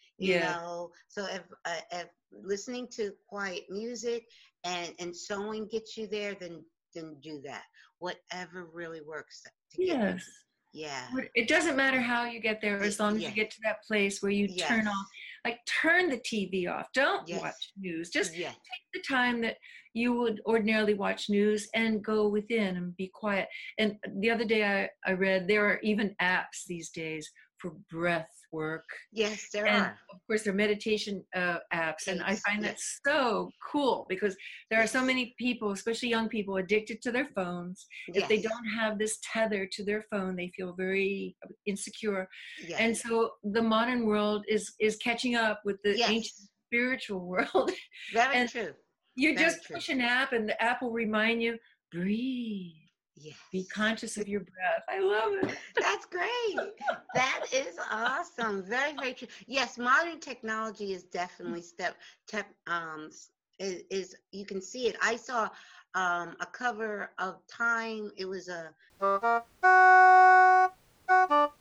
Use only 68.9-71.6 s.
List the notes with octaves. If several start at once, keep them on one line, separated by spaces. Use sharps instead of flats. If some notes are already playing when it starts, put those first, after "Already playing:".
G3 G4
A#3 A#4
F#4 F#5
F#4 F#5
D4 D5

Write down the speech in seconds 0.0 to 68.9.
you yeah. know so if, uh, if listening to quiet music and and sewing gets you there then then do that whatever really works yes yeah it doesn't matter how you get there as long as yeah. you get to that place where you yes. turn off like turn the tv off don't yes. watch news just yes. take the time that you would ordinarily watch news and go within and be quiet and the other day i, I read there are even apps these days breath work. Yes, there and are. Of course, there are meditation uh, apps, and I find yes. that so cool because there yes. are so many people, especially young people, addicted to their phones. Yes. If they don't have this tether to their phone, they feel very insecure. And so the modern world is is catching up with the ancient spiritual world. Very and true. You very just true. push an app, and the app will remind you breathe Yes. Be conscious of your breath. I love it. That's great. that is awesome. Very, very true. Yes, modern technology is definitely step step um is, is you can see it. I saw um, a cover of Time. It was a